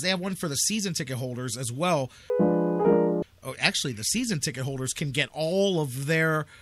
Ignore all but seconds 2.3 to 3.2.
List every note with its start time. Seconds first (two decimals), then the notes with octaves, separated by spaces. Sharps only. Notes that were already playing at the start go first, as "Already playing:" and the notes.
Already playing: G#4 B4
2.39 F3 G#3 D4
2.79 G#4
2.85 F3 G#3 D4 A#4